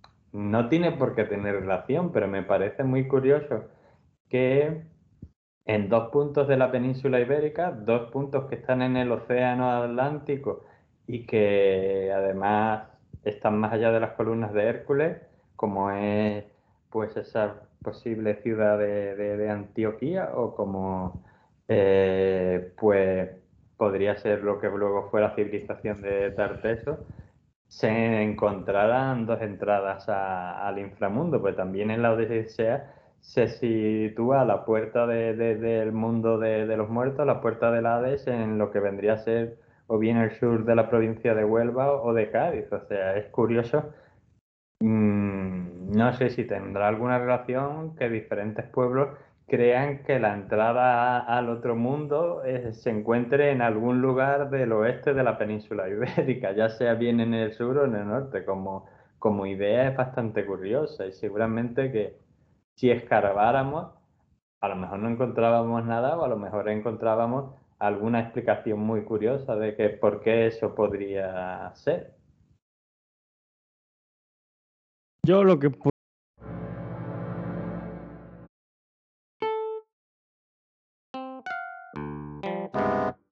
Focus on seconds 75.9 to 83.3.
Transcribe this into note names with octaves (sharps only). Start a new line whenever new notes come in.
B1 A2 D3 E3 F3
A4
C4
F5 F#5
D2
F3 G3
C#2 G2 C3 G#3 B3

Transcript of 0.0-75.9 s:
no tiene por qué tener relación, pero me parece muy curioso que en dos puntos de la península ibérica, dos puntos que están en el océano Atlántico y que además están más allá de las columnas de Hércules, como es pues esa posible ciudad de, Antioquía o como eh, pues podría ser lo que luego fue la civilización de Tarteso, se encontrarán dos entradas al inframundo, pues también en la Odisea se sitúa la puerta del mundo de, los muertos, la puerta del Hades, en lo que vendría a ser o bien el sur de la provincia de Huelva o de Cádiz. O sea, es curioso. Mm, no sé si tendrá alguna relación que diferentes pueblos crean que la entrada al otro mundo se encuentre en algún lugar del oeste de la península ibérica, ya sea bien en el sur o en el norte. Como, como idea es bastante curiosa y seguramente que si escarbáramos, a lo mejor no encontrábamos nada o a lo mejor encontrábamos alguna explicación muy curiosa de que por qué eso podría ser. Yo lo que